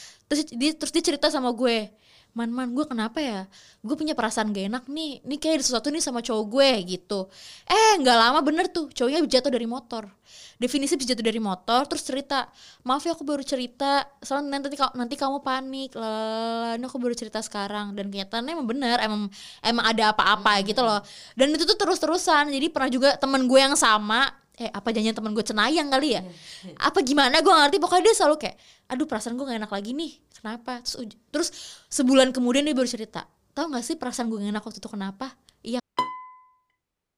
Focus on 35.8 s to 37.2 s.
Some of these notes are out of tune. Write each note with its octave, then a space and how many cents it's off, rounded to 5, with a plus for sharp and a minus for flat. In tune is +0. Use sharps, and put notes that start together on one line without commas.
B5 +40